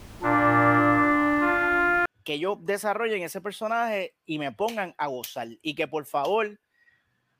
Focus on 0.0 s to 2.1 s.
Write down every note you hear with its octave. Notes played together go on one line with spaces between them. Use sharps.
A#2 D4
F4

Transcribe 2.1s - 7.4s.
Que ellos desarrollen ese personaje y me pongan a gozar. Y que por favor